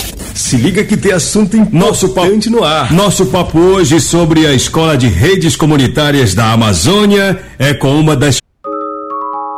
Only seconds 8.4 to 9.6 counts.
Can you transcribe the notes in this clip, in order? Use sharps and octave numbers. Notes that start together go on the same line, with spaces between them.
D#4 G#4 C#5 D#6
E6
D#6
C#6
B5
G#5